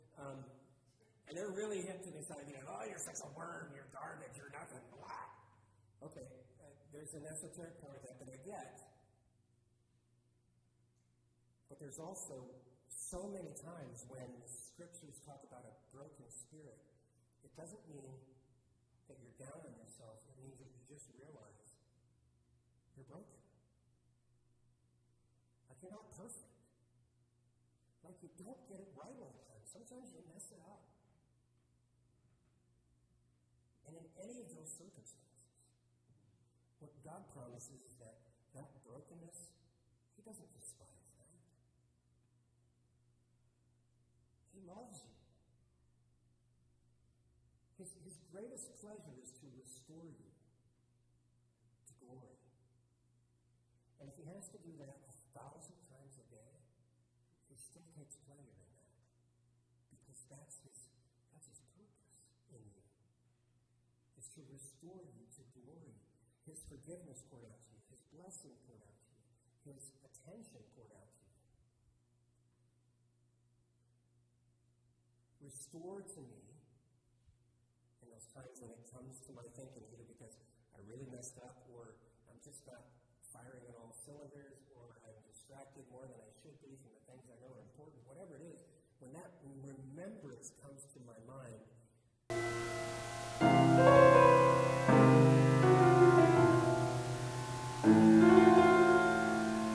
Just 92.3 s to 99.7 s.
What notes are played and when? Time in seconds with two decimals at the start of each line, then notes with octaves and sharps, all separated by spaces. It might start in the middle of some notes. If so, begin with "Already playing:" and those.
Already playing: A#2 E5
93.41 C3 E3 F5
93.78 C5
93.87 C#5
93.96 C5
94.14 B4
94.88 C3 D#3
95.63 F#4
95.81 F4
95.99 F4
96.18 E4
96.36 B2 F4
97.84 A2 E3
98.21 F4
98.29 F#4
98.37 F4
98.58 F4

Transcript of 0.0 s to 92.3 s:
Um, and they're really into this idea of, oh, you're such a worm, you're garbage, you're nothing, blah. Okay, uh, there's an esoteric part of that that I get. But there's also so many times when scriptures talk about a broken spirit, it doesn't mean that you're down on yourself. It means that you just realize you're broken. Like you're not perfect. Like you don't get it right all the time. Sometimes you mess it up. And in any of those circumstances, what God promises is that that brokenness, He doesn't despise that. He loves you. His, his greatest pleasure is to restore you to glory. And if he has to do that a thousand times a day, he still takes pleasure in that. Because that's his, that's his purpose in you to restore you to glory. His forgiveness poured out to you, His blessing poured out to you, His attention poured out to you. Restore to me in those times when it comes to my thinking, either because I really messed up, or I'm just not firing on all cylinders, distracted more than I should be from the things I know are important, whatever it is, when that remembrance comes to my mind,